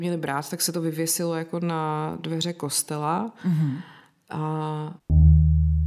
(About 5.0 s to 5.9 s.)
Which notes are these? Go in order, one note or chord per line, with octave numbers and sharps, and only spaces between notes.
D#2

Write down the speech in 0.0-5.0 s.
měli brát, tak se to vyvěsilo jako na dveře kostela. Mm-hmm. A